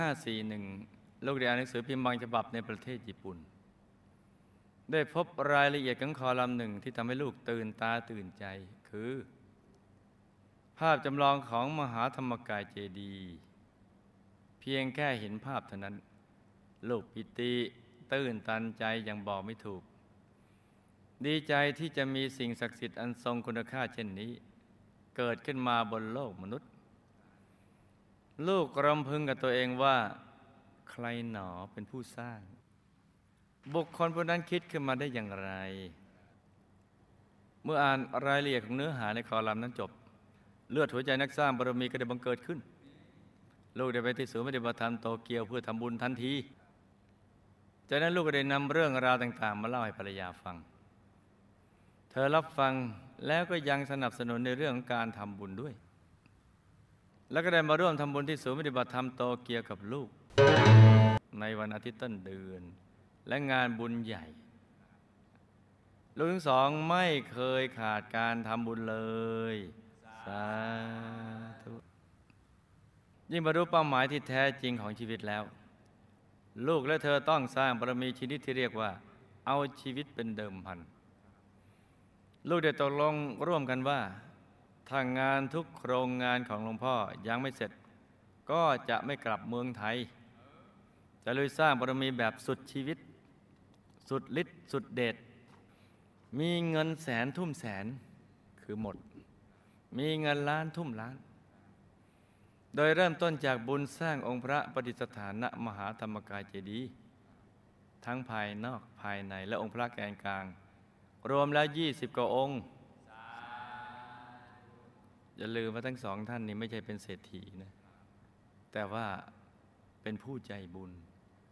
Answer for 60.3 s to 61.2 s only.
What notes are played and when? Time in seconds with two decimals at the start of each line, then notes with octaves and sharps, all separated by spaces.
60.38 C#3
60.47 D#3
60.56 B2
60.65 A2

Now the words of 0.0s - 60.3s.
2541 ลูกได้อ่านหนังสือพิมพ์บางฉบับในประเทศญี่ปุ่น ได้พบรายละเอียดของคอลัมน์หนึ่งที่ทำให้ลูกตื่นตาตื่นใจคือภาพจำลองของมหาธรรมกายเจดีย์เพียงแค่เห็นภาพเท่านั้นลูกปิติตื่นตันใจอย่างบอกไม่ถูกดีใจที่จะมีสิ่งศักดิ์สิทธิ์อันทรงคุณค่าเช่นนี้เกิดขึ้นมาบนโลกมนุษย์ลูกรำพึงกับตัวเองว่าใครหนอเป็นผู้สร้างบุคคลผู้นั้นคิดขึ้นมาได้อย่างไรเมื่ออ่านรายละเอียดของเนื้อหาในคอลัมน์นั้นจบเลือดหัวใจนักสร้างบารมีก็ได้บังเกิดขึ้นลูกได้ไปที่ศูนย์ปฏิบัติธรรมโตเกียวเพื่อทำบุญทันทีจากนั้นลูกก็ได้นำเรื่องราวต่าง ๆ มาเล่าให้ภรรยาฟังเธอรับฟังแล้วก็ยังสนับสนุนในเรื่องของการทำบุญด้วยแล้วก็ได้มาร่วมทำบุญที่ศูนย์ปฏิบัติธรรมโตเกียวกับลูก